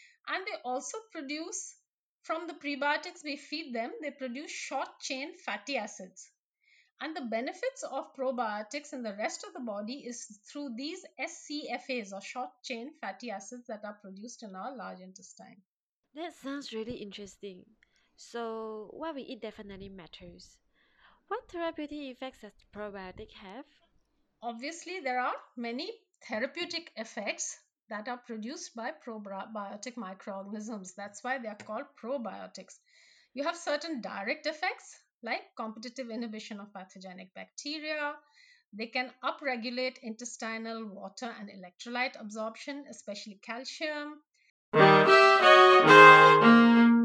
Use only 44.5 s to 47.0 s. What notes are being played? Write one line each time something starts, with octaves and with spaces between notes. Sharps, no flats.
D#3 G3
G4 E5
F#4 C#5 D#5
D#3 G#4 C5
A#3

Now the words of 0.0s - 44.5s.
And they also produce, from the prebiotics we feed them, they produce short chain fatty acids. And the benefits of probiotics in the rest of the body is through these SCFAs or short chain fatty acids that are produced in our large intestine. That sounds really interesting. So, what we eat definitely matters. What therapeutic effects does probiotic have? Obviously, there are many therapeutic effects that are produced by probiotic microorganisms. That's why they are called probiotics. You have certain direct effects like competitive inhibition of pathogenic bacteria. They can upregulate intestinal water and electrolyte absorption, especially calcium.